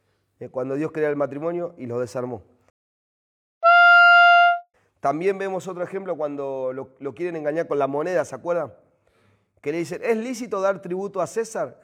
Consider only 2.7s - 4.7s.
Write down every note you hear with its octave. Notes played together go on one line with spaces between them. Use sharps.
F5